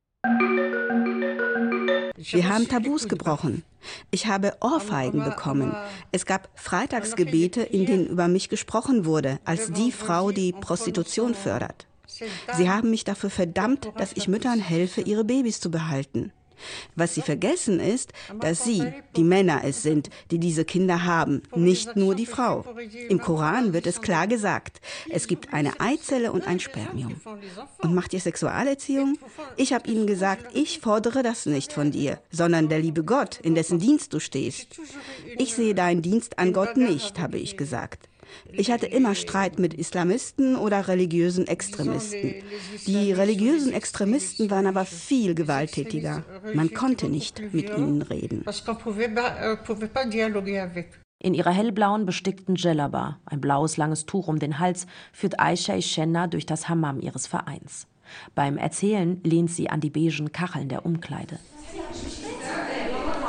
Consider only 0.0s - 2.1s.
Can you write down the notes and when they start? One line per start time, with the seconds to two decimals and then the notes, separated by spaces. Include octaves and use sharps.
0.24 A#3
0.40 F#4
0.57 C#5
0.73 A#4
0.90 A#3
1.06 F#4
1.22 C#5
1.39 A#4
1.55 A#3
1.72 F#4
1.88 C#5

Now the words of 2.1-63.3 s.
Wir haben Tabus gebrochen. Ich habe Ohrfeigen bekommen. Es gab Freitagsgebete, in denen über mich gesprochen wurde, als die Frau, die Prostitution fördert. Sie haben mich dafür verdammt, dass ich Müttern helfe, ihre Babys zu behalten. Was sie vergessen ist, dass sie, die Männer es sind, die diese Kinder haben, nicht nur die Frau. Im Koran wird es klar gesagt, es gibt eine Eizelle und ein Spermium. Und macht ihr Sexualerziehung? Ich habe ihnen gesagt, ich fordere das nicht von dir, sondern der liebe Gott, in dessen Dienst du stehst. Ich sehe deinen Dienst an Gott nicht, habe ich gesagt. Ich hatte immer Streit mit Islamisten oder religiösen Extremisten. Die religiösen Extremisten waren aber viel gewalttätiger. Man konnte nicht mit ihnen reden. In ihrer hellblauen bestickten Djellaba, ein blaues langes Tuch um den Hals, führt Aisha Shenna durch das Hammam ihres Vereins. Beim Erzählen lehnt sie an die beigen Kacheln der Umkleide.